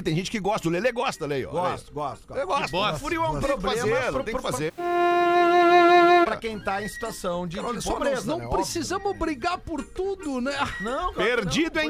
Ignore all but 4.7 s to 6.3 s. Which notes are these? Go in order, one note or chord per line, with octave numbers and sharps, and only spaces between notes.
F4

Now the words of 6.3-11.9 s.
pra quem tá em situação de, Cara, de pobreza. Não né? precisamos brigar por tudo, né? Não, que Perdido não.